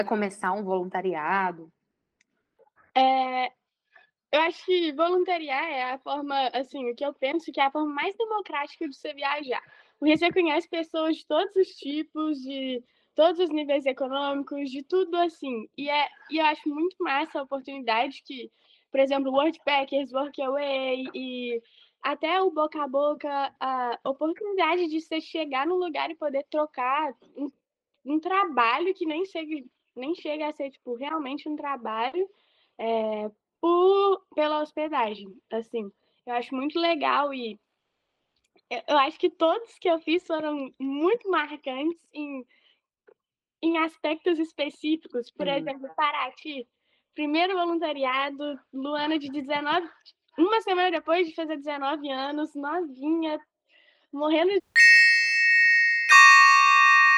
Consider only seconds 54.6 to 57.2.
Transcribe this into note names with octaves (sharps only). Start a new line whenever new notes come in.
A#6 C7 C#7 E7
C#6 D6 G6 A#6 D#7